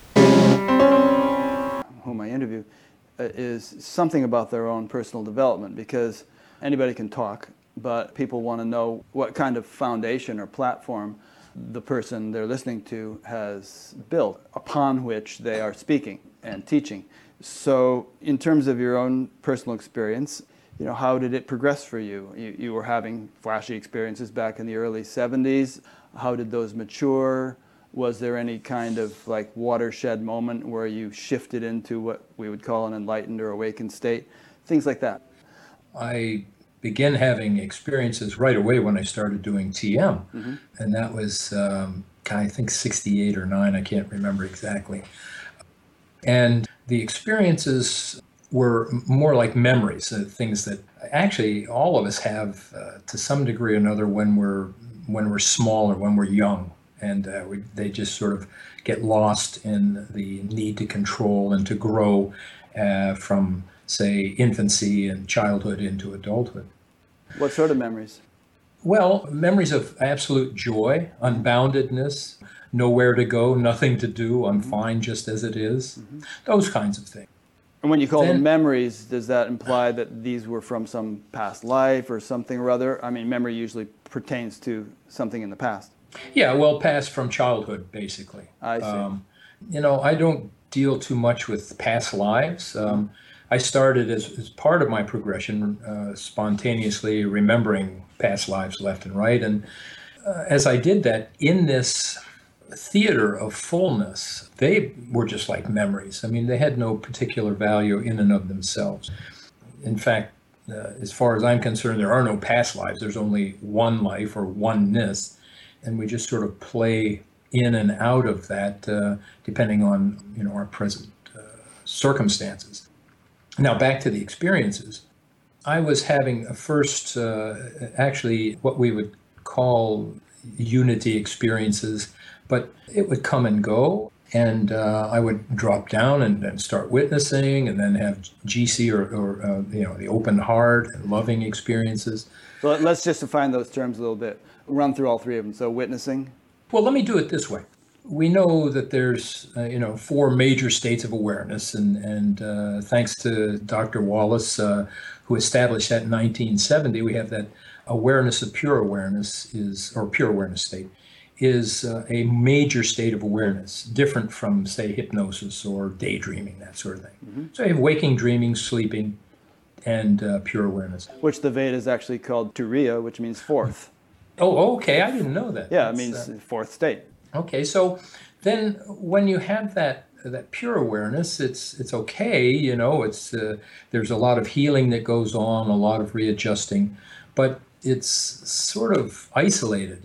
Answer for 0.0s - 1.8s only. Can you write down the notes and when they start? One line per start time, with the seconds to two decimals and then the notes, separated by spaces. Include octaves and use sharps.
0.16 C3 F3 G3 G#3 C#4
0.68 C4
0.80 C#4
0.91 C4